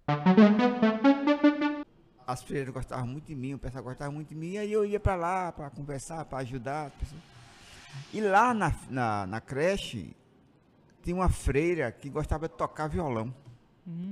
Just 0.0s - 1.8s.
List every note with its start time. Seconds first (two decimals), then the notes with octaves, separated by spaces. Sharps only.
0.08 D3
0.26 F#3
0.37 A3
0.42 G#3
0.59 B3
0.82 A3
1.04 C#4
1.27 D4
1.44 D4
1.61 D4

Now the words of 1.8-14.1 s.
as freiras gostavam muito de mim, o pessoal gostava muito de mim, aí eu ia para lá para conversar, para ajudar. E lá na, na, na creche tinha uma freira que gostava de tocar violão.